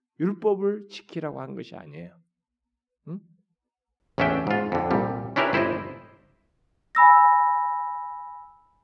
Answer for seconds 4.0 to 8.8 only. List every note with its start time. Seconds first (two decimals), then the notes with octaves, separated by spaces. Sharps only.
4.18 A1 E2 C#4 D4 E5 G5
4.47 G#2 F4
4.72 F2 D3
4.91 C2 A#2 G3
5.36 C#4 D4 E4 G4 A#4 B4
5.53 G1 E4 C5 D5 D#5
6.95 G#5 B5 E6 A#6